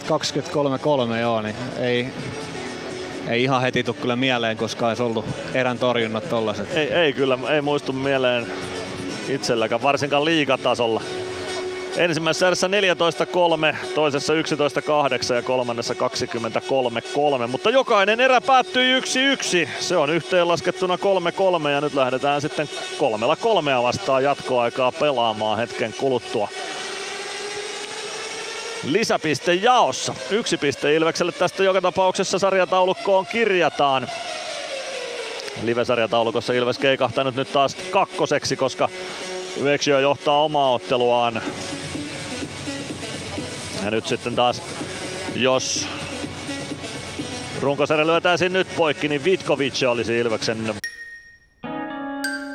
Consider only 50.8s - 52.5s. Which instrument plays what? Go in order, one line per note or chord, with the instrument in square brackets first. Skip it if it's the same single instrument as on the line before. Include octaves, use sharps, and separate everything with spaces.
[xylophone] A#6
[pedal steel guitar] B3 C#4 D#4
C#4 D5
[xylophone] G6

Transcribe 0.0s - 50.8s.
23-3 joo, niin ei, ei ihan heti tule kyllä mieleen, koska olisi ollut erän torjunnat tollaset. Ei, ei kyllä, ei muistu mieleen itselläkään, varsinkaan liigatasolla. Ensimmäisessä erässä 14-3, toisessa 11-8 ja kolmannessa 23-3. Mutta jokainen erä päättyi 1-1. Se on yhteenlaskettuna 3-3 ja nyt lähdetään sitten kolmella kolmea vastaan jatkoaikaa pelaamaan hetken kuluttua. Lisäpiste jaossa. Yksi piste Ilvekselle tästä joka tapauksessa sarjataulukkoon kirjataan. Live-sarjataulukossa Ilves keikahtanut nyt taas kakkoseksi, koska Vexio johtaa omaa otteluaan ja nyt sitten taas, jos runkosarja lyötäisiin nyt poikki, niin Vitkovic olisi Ilveksen